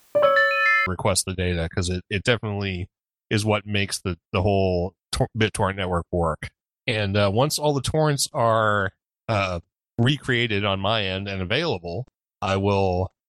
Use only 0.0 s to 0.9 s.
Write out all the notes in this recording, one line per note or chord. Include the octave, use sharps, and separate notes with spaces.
D5
C#5 E6
A6
D#7
C7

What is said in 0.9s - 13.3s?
request the data because it, it definitely is what makes the, the whole tor- BitTorrent network work. And uh, once all the torrents are uh, recreated on my end and available, I will